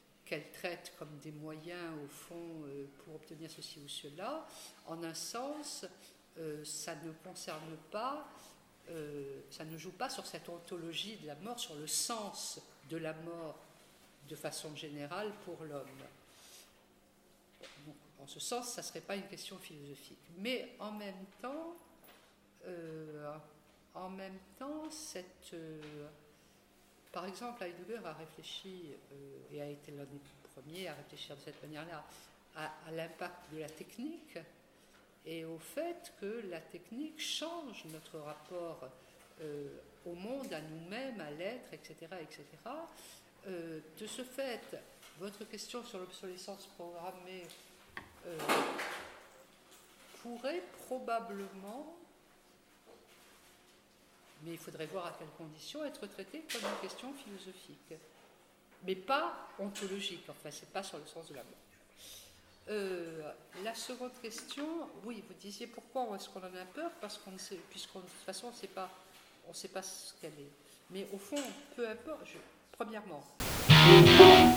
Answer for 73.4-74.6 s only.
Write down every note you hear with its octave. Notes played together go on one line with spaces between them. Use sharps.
D#2
F3 G4
E2
D4 F#4 A#5
F#5